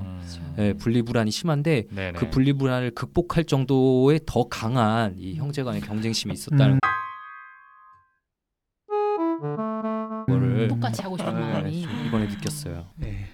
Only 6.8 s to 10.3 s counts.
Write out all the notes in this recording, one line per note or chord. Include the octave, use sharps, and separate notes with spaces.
C6 C#6 D#6 G6 G#6 B6
G#4
E4
D3
A3
A3
A3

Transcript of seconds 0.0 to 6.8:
음. 예, 분리불안이 심한데 네네. 그 분리불안을 극복할 정도의 더 강한 이 형제간의 경쟁심이 있었다는 음.